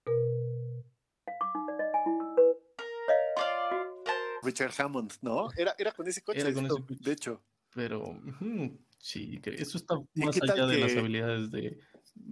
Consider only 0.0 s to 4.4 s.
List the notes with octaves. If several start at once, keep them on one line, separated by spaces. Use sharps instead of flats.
B2 A#4
F5
D6
D#4
D5
D#5
G#5
E4
E6
B4
A#4
C#5 D#5 F5
F4 D5 F5 C6
F#4
A#4 C5 A5